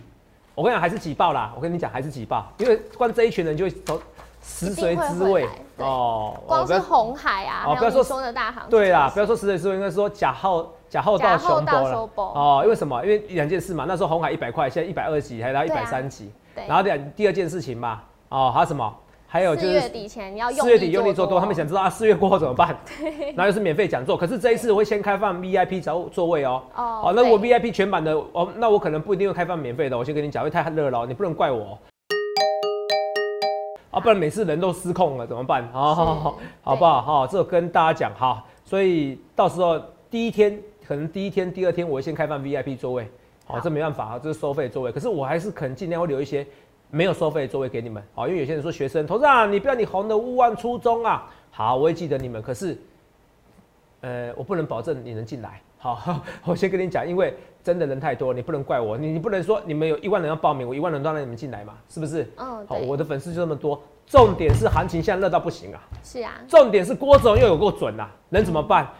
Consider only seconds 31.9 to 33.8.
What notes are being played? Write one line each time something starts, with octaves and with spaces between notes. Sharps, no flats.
G#4 A#6
D#5 G5
G#4
D#5 G5
G#4 A#6
D#5 G5